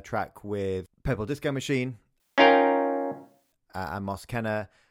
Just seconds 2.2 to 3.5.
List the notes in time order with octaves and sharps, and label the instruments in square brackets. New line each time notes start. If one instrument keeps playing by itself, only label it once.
[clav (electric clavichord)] C#4 D#4 F4 A#4 F5 G5